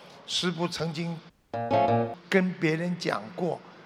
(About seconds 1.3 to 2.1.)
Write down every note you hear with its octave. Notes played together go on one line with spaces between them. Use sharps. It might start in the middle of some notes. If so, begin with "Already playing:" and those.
A#2
F3 A3 C#4
A#2